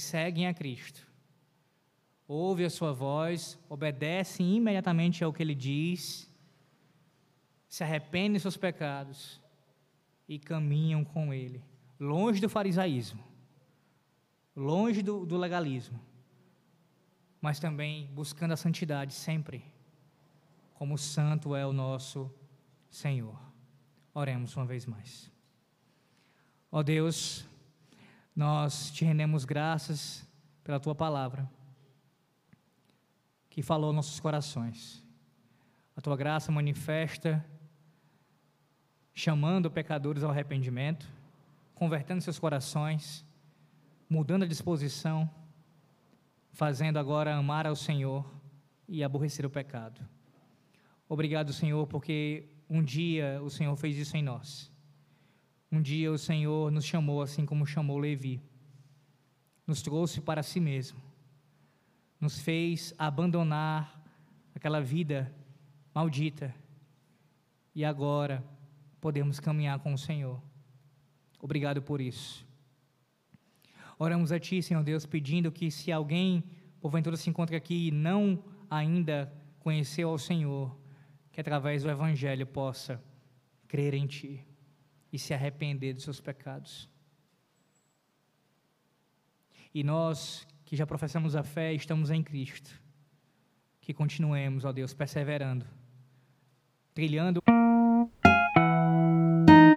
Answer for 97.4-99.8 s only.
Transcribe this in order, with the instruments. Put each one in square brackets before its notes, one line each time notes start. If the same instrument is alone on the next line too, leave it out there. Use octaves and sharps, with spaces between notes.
[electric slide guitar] A#3
[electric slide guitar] F5 [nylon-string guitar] G#5
[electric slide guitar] E3 E4 F#5
[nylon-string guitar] D#4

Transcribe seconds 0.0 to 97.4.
seguem a Cristo. Ouve a sua voz, obedece imediatamente ao que ele diz, se arrependem de seus pecados e caminham com ele, longe do farisaísmo, longe do, do legalismo, mas também buscando a santidade sempre, como santo é o nosso Senhor. Oremos uma vez mais. Ó oh Deus, nós te rendemos graças pela tua palavra, que falou nossos corações. A tua graça manifesta, chamando pecadores ao arrependimento, convertendo seus corações, mudando a disposição, fazendo agora amar ao Senhor e aborrecer o pecado. Obrigado, Senhor, porque um dia o Senhor fez isso em nós um dia o Senhor nos chamou assim como chamou Levi. Nos trouxe para si mesmo. Nos fez abandonar aquela vida maldita. E agora podemos caminhar com o Senhor. Obrigado por isso. Oramos a Ti, Senhor Deus, pedindo que se alguém porventura se encontra aqui e não ainda conheceu ao Senhor, que através do Evangelho possa crer em Ti e se arrepender dos seus pecados. E nós que já professamos a fé, estamos em Cristo, que continuemos, ó Deus, perseverando, trilhando